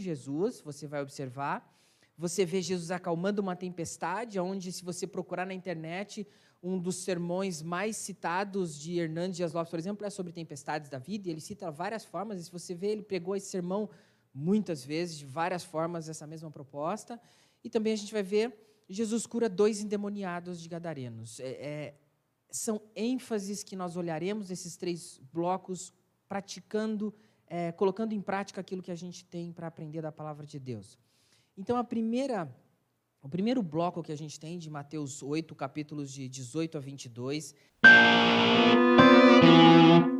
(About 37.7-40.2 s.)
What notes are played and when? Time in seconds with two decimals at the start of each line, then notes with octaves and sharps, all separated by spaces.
37.84 A#3 D4 G6
38.55 B3 F4
38.98 C4 D5
39.42 E3